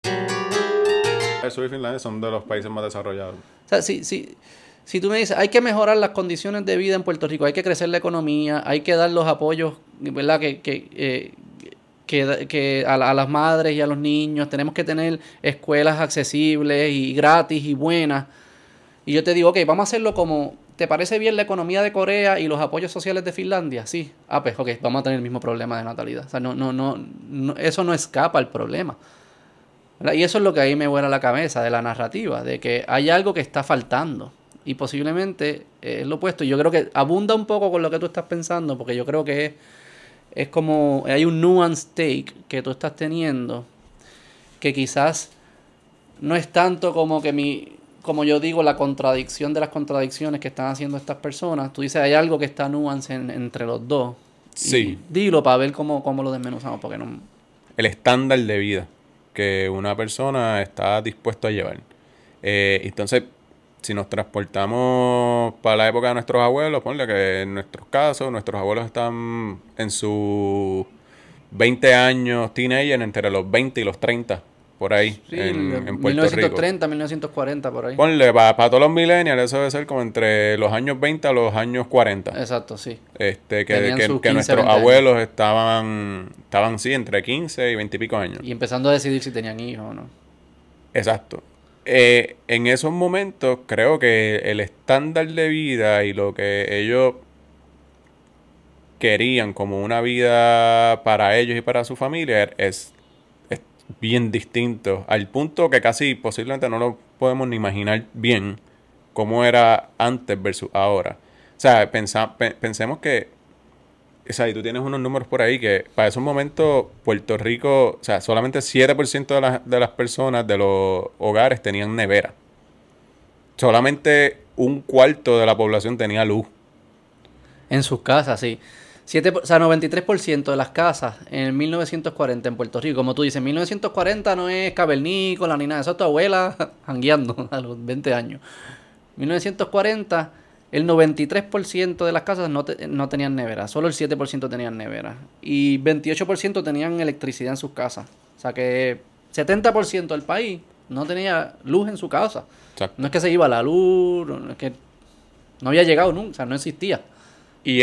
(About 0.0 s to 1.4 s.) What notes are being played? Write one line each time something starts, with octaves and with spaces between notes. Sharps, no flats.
A#2 F#3 G3
B4 C#5 D5
G#3 E4 F4 G4 G#4
A5 A#5
A#2 A#3 A#4 G#5 A#5
F4 A4 F5 A#5 C6